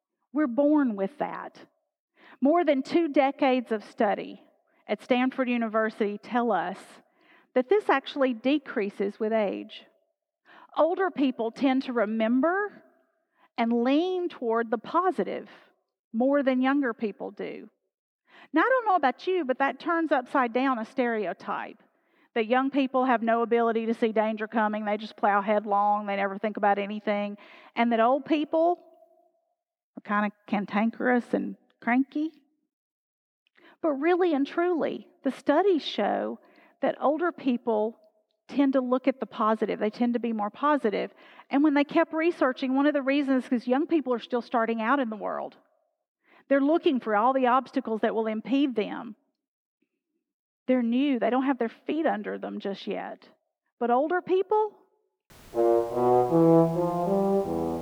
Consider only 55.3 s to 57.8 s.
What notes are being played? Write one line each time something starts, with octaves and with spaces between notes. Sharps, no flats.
A#2
B2
E3
F3
G3
E2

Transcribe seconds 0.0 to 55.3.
We're born with that. More than two decades of study at Stanford University tell us that this actually decreases with age. Older people tend to remember and lean toward the positive more than younger people do. Now, I don't know about you, but that turns upside down a stereotype that young people have no ability to see danger coming. They just plow headlong, they never think about anything. And that old people are kind of cantankerous and cranky. But really and truly, the studies show that older people tend to look at the positive. They tend to be more positive. And when they kept researching, one of the reasons is because young people are still starting out in the world. They're looking for all the obstacles that will impede them. They're new, they don't have their feet under them just yet. But older people,